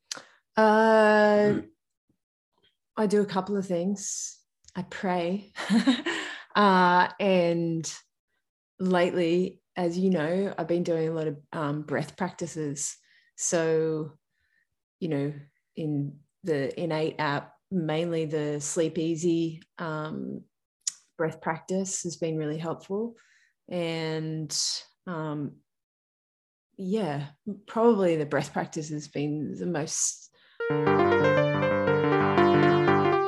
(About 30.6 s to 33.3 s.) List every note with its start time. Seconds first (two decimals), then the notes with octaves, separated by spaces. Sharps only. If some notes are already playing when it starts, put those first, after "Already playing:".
Already playing: A#4
30.70 D3
30.87 G2 G4
30.99 F4
31.04 G2
31.12 A#4
31.20 D3 C5
31.37 D3 D5
31.54 G2
31.62 C5
31.71 G2
31.87 D3 A#4
32.04 D3
32.12 G4
32.20 G2
32.37 G2 F4
32.54 D3
32.63 F4
32.71 D3
32.87 G2 G4
33.05 F4
33.12 G4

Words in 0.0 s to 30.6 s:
Uh, I do a couple of things. I pray. uh, and lately, as you know, I've been doing a lot of um, breath practices. So, you know, in the Innate app, mainly the Sleep Easy um, breath practice has been really helpful. And um, yeah, probably the breath practice has been the most